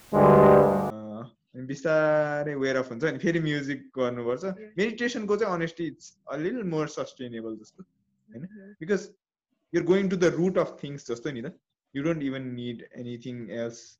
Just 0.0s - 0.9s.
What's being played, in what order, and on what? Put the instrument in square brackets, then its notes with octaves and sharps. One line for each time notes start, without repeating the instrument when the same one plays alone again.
[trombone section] D2 G2 D3 G3 G#3